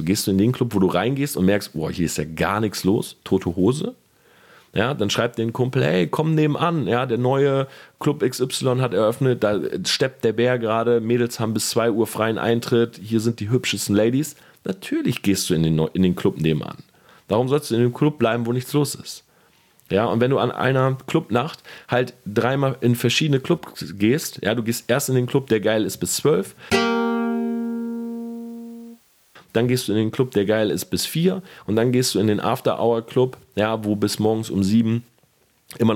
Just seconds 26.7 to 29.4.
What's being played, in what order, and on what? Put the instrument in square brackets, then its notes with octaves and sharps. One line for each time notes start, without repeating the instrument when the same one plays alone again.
[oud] A#3 G4 A#4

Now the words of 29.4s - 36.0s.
dann gehst du in den Club, der geil ist bis vier und dann gehst du in den After-Hour-Club, ja, wo bis morgens um sieben immer